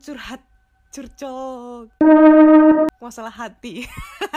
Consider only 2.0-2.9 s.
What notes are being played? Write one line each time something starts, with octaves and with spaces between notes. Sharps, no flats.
D#4